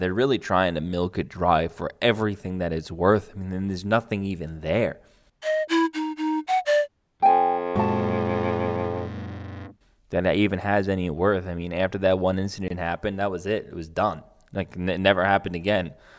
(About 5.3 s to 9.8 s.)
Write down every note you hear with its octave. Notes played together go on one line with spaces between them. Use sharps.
D#5
E4
D#4
D#4
F#5
D5
F2 G5 G#5
F#2 A#2 G#3 F#4 A5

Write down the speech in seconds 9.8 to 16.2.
that even has any worth. I mean, after that one incident happened, that was it. It was done. Like it never happened again.